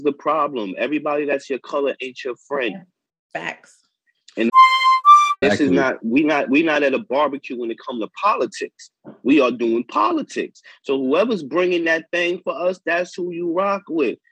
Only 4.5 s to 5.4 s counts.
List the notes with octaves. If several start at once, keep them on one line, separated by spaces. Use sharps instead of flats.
C6
D6